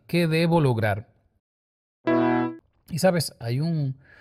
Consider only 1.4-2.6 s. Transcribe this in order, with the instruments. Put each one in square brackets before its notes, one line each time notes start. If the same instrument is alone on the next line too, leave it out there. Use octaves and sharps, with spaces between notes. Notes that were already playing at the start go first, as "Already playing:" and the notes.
[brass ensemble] B2 [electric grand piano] E4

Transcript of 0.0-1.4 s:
¿Qué debo lograr?